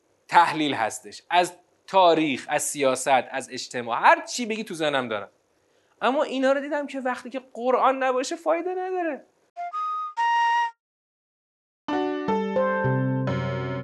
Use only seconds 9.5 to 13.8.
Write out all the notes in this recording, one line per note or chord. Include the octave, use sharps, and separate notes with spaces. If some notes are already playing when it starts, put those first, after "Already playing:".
F5
D#6
A#5
D4 F#4
G3 A4
C5
C3
F#2